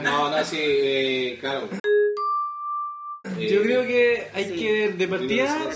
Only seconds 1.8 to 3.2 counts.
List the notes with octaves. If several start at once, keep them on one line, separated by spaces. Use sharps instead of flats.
G#4
D6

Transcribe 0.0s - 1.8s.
No, no, sí, eh, claro.